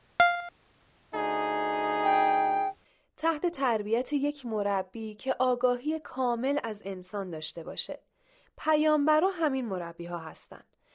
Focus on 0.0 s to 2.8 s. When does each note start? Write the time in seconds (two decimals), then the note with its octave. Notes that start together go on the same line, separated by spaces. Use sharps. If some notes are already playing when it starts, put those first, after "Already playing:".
0.20 F5
1.14 D2 D#4 G#4
2.04 G5